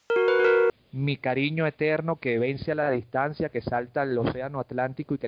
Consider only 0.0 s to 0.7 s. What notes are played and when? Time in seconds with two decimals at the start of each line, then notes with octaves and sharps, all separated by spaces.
0.10 A#4
0.16 F#4
0.28 B4
0.39 F#4
0.44 A#4